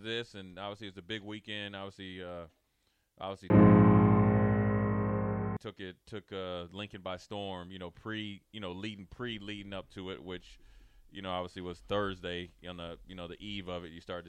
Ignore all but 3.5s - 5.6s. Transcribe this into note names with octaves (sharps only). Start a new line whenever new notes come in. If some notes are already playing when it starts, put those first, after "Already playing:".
Already playing: A#1 G#2 F3 G#3 C4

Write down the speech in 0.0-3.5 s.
this, and obviously it's a big weekend. Obviously, uh, obviously